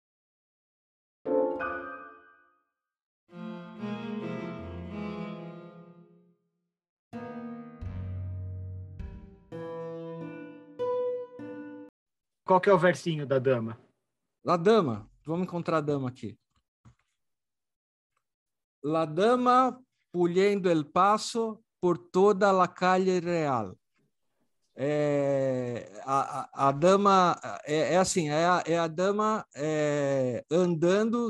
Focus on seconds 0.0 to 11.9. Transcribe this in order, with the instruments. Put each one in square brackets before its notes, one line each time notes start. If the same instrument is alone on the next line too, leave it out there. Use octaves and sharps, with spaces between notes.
[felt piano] C#4 D4 F4 A4 C5
D6 D#6 F#6 G6 D#7
[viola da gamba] F3 A3
B2 G#3 A#3
C3 F3 E4
F2 A#3
E3 F3 G#3
F3
[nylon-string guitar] D#3 A#3 B3
[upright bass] F#2 C#3
G3
[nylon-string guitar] E3
D4
B4
D4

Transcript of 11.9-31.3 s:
Qual que é o versinho da dama? La dama, vamos encontrar a dama aqui. La dama pulendo el paso por toda la calle real. É, a, a, a, dama é, é assim, é a, é a dama é, andando